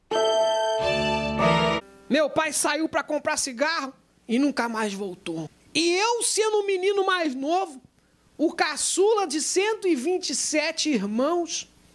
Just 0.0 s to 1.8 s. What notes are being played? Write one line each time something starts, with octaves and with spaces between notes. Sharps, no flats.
A4 E5 G6
D2 D5 A5
E3 A#4 D5 A#5 D#6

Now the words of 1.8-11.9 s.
meu pai saiu para comprar cigarro e nunca mais voltou. E eu, sendo um menino mais novo, o caçula de 127 irmãos,